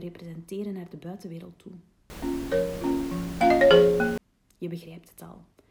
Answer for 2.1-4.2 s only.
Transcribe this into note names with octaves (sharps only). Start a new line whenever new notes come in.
A#3 C#4 F4
F3 A#4 C#5
A#3 C#4 F4
F3
A#3 C#4 F4 F5
D#5
C#5
F3 G#4 C5
A#3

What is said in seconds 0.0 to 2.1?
representeren naar de buitenwereld toe.